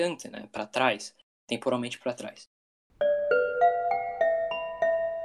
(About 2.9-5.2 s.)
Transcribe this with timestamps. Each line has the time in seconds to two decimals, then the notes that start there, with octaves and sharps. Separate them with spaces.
3.01 D5
3.31 B4
3.61 F5
3.91 G5
4.21 E5
4.51 B5
4.82 E5